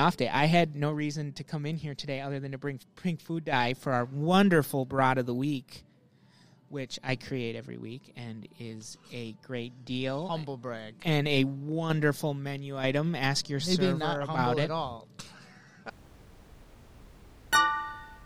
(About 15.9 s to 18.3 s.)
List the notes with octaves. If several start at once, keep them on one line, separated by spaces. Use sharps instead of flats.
A5 D6 F#6 A#6